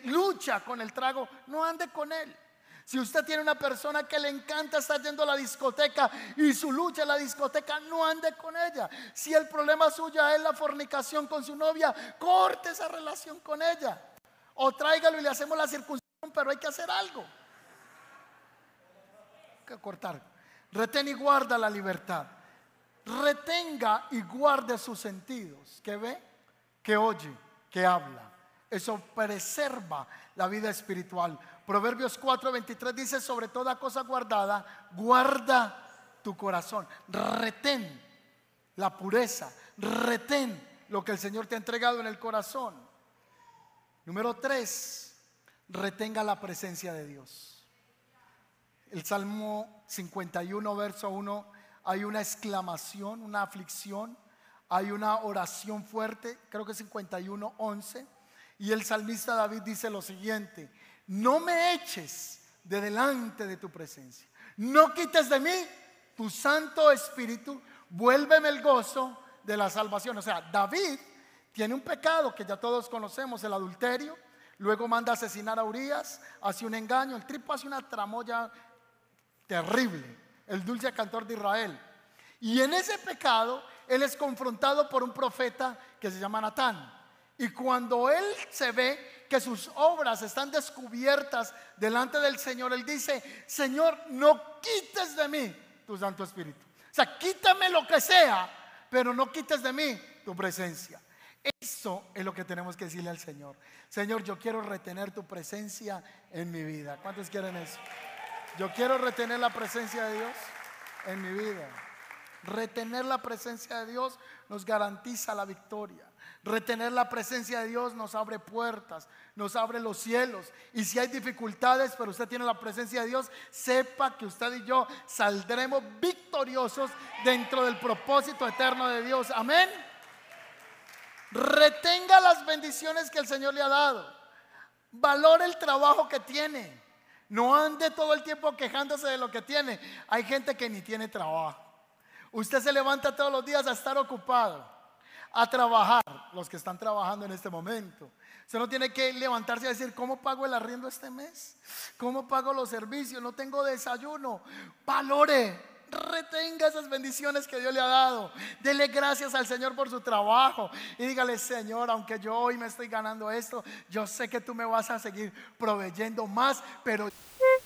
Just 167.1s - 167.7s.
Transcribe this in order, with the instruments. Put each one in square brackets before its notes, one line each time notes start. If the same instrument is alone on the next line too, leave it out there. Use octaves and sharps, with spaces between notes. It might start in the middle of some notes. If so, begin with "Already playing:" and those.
[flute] C5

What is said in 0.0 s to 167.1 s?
lucha con el trago, no ande con él. Si usted tiene una persona que le encanta estar yendo a la discoteca y su lucha en la discoteca, no ande con ella. Si el problema suyo es la fornicación con su novia, corte esa relación con ella. O tráigalo y le hacemos la circuncisión, pero hay que hacer algo. Hay que cortar. Retén y guarda la libertad. Retenga y guarde sus sentidos. Que ve, que oye, que habla. Eso preserva la vida espiritual. Proverbios 4:23 dice, sobre toda cosa guardada, guarda tu corazón, retén la pureza, retén lo que el Señor te ha entregado en el corazón. Número 3, retenga la presencia de Dios. El Salmo 51, verso 1, hay una exclamación, una aflicción, hay una oración fuerte, creo que 51, 11. Y el salmista David dice lo siguiente, no me eches de delante de tu presencia. No quites de mí tu Santo Espíritu. Vuélveme el gozo de la salvación. O sea, David tiene un pecado que ya todos conocemos, el adulterio. Luego manda a asesinar a Urias, hace un engaño. El tripo hace una tramoya terrible. El dulce cantor de Israel. Y en ese pecado, él es confrontado por un profeta que se llama Natán. Y cuando él se ve que sus obras están descubiertas delante del Señor, él dice, Señor, no quites de mí tu Santo Espíritu. O sea, quítame lo que sea, pero no quites de mí tu presencia. Eso es lo que tenemos que decirle al Señor. Señor, yo quiero retener tu presencia en mi vida. ¿Cuántos quieren eso? Yo quiero retener la presencia de Dios en mi vida. Retener la presencia de Dios nos garantiza la victoria. Retener la presencia de Dios nos abre puertas, nos abre los cielos. Y si hay dificultades, pero usted tiene la presencia de Dios, sepa que usted y yo saldremos victoriosos dentro del propósito eterno de Dios. Amén. Retenga las bendiciones que el Señor le ha dado. Valore el trabajo que tiene. No ande todo el tiempo quejándose de lo que tiene. Hay gente que ni tiene trabajo. Usted se levanta todos los días a estar ocupado a trabajar, los que están trabajando en este momento. Usted no tiene que levantarse a decir, ¿cómo pago el arriendo este mes? ¿Cómo pago los servicios? No tengo desayuno. Valore, retenga esas bendiciones que Dios le ha dado. Dele gracias al Señor por su trabajo. Y dígale, Señor, aunque yo hoy me estoy ganando esto, yo sé que tú me vas a seguir proveyendo más, pero